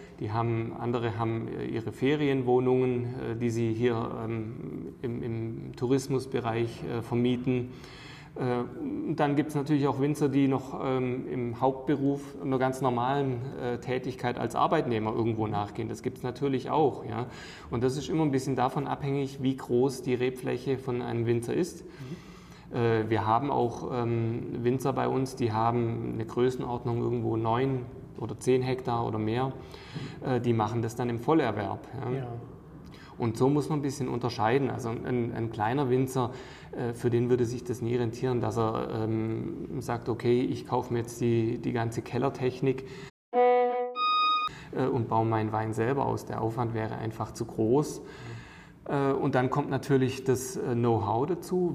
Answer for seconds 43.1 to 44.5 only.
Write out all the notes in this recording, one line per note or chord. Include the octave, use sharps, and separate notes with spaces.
B3
D#6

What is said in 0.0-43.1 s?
Die haben, andere haben äh, ihre Ferienwohnungen, äh, die sie hier ähm, im, im, Tourismusbereich vermieten. Äh, dann gibt es natürlich auch Winzer, die noch ähm, im Hauptberuf einer ganz normalen äh, Tätigkeit als Arbeitnehmer irgendwo nachgehen. Das gibt es natürlich auch. Ja? Und das ist immer ein bisschen davon abhängig, wie groß die Rebfläche von einem Winzer ist. Mhm. Äh, wir haben auch ähm, Winzer bei uns, die haben eine Größenordnung irgendwo neun oder 10 Hektar oder mehr, äh, die machen das dann im Vollerwerb. Ja. ja. Und so muss man ein bisschen unterscheiden. Also ein, ein kleiner Winzer, äh, für den würde sich das nie rentieren, dass er ähm, sagt, okay, ich kaufe mir jetzt die, die ganze Kellertechnik